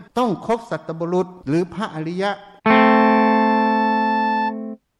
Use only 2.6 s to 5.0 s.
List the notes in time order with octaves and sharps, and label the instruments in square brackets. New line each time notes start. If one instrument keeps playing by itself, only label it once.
[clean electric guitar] A3 C4 [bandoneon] A5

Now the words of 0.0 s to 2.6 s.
ต้องครบสัตบุรุษหรือพระอริยะ